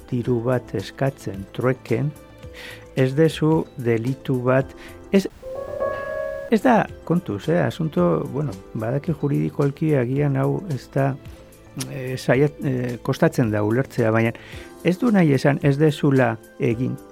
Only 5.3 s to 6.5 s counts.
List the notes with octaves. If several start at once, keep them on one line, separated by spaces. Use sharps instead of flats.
C5
C#5
D5
C#5 D#5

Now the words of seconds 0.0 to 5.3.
diru bat eskatzen trueken, ez dezu delitu bat Ez,